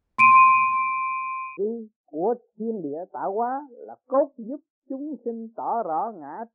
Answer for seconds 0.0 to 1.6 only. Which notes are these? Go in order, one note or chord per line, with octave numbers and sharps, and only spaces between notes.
C6 D7 D#7